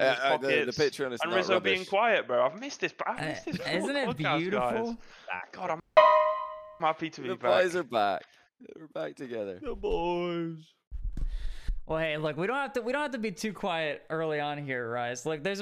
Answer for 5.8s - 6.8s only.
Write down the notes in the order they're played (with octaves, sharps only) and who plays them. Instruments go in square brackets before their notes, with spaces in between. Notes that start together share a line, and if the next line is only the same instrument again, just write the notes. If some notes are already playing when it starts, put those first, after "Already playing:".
[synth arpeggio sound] D#5 B5 C6